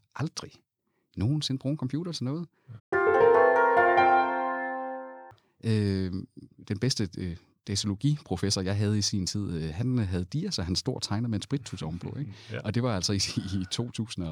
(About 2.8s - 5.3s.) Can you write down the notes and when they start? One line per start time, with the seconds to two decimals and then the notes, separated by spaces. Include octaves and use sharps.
2.92 F4 G4
3.07 A4
3.14 C4
3.20 A#4
3.34 A3 B4
3.56 A#4
3.77 F4 F5
3.97 C4 G5